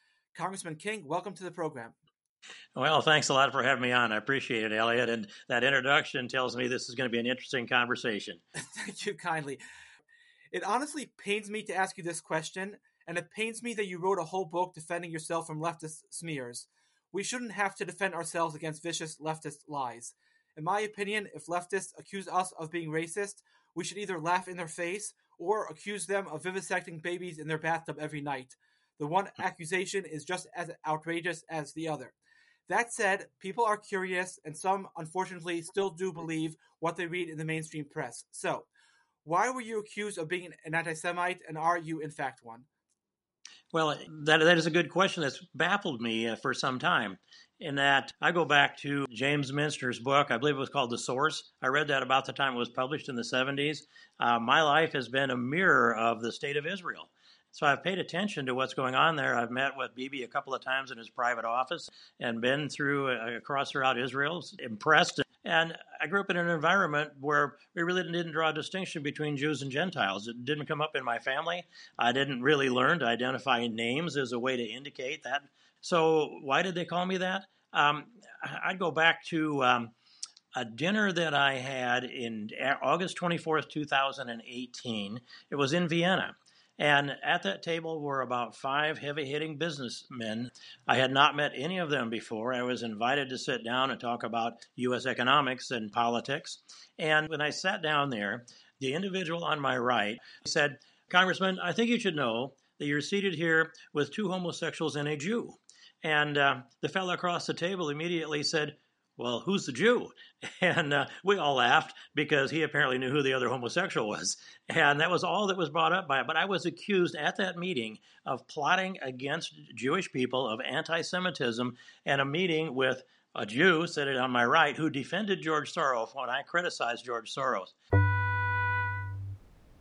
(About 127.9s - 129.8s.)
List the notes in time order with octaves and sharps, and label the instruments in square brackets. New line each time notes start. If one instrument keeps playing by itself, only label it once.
[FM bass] G2 [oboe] B4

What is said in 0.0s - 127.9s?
Congressman King, welcome to the program. Well, thanks a lot for having me on. I appreciate it, Elliot. And that introduction tells me this is going to be an interesting conversation. Thank you kindly. It honestly pains me to ask you this question, and it pains me that you wrote a whole book defending yourself from leftist smears. We shouldn't have to defend ourselves against vicious leftist lies. In my opinion, if leftists accuse us of being racist, we should either laugh in their face or accuse them of vivisecting babies in their bathtub every night. The one accusation is just as outrageous as the other. That said, people are curious, and some, unfortunately, still do believe what they read in the mainstream press. So, why were you accused of being an anti Semite, and are you, in fact, one? Well, that, that is a good question that's baffled me uh, for some time. In that, I go back to James Michener's book, I believe it was called The Source. I read that about the time it was published in the 70s. Uh, my life has been a mirror of the state of Israel. So I've paid attention to what's going on there. I've met with Bibi a couple of times in his private office and been through uh, across throughout Israel, impressed. And I grew up in an environment where we really didn't draw a distinction between Jews and Gentiles. It didn't come up in my family. I didn't really learn to identify names as a way to indicate that. So why did they call me that? Um, I'd go back to um, a dinner that I had in August 24th, 2018. It was in Vienna. And at that table were about five heavy hitting businessmen. I had not met any of them before. I was invited to sit down and talk about U.S. economics and politics. And when I sat down there, the individual on my right said, Congressman, I think you should know that you're seated here with two homosexuals and a Jew. And uh, the fellow across the table immediately said, well, who's the Jew? And uh, we all laughed because he apparently knew who the other homosexual was. And that was all that was brought up by it. But I was accused at that meeting of plotting against Jewish people, of anti Semitism, and a meeting with a Jew sitting on my right who defended George Soros when I criticized George Soros.